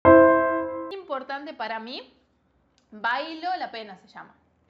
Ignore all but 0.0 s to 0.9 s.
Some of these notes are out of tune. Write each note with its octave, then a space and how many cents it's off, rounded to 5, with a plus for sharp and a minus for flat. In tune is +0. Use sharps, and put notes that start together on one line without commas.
E4 -10 C5 +0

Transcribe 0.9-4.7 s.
importante para mí, bailo la pena se llama.